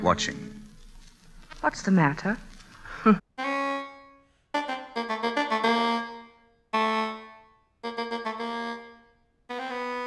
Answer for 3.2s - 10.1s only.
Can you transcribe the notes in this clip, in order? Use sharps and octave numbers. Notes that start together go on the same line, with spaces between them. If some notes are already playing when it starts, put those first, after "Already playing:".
C4
C#4
D4
C4
A#3
A3
A#3
D4
A3
A#3
A3
A#3
A#3
A#3
A3
A#3
B3
C4
B3